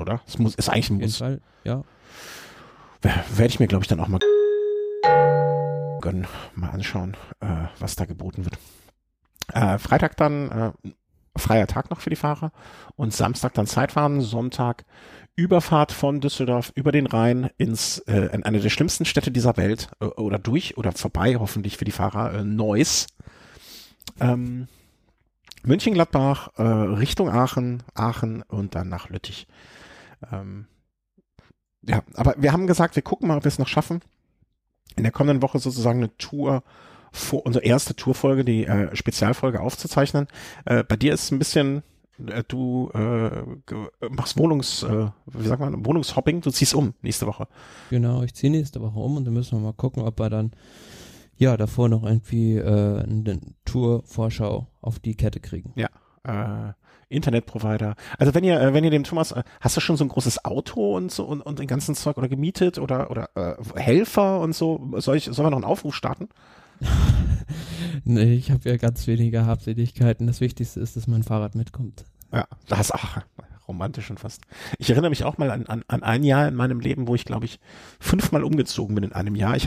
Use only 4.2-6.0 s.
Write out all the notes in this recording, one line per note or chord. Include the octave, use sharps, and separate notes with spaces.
G#4
D3 A#4 B4 G#5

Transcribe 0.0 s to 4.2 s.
oder? Es muss, ist eigentlich ein Muss. Fall, ja. Werde ich mir, glaube ich, dann auch mal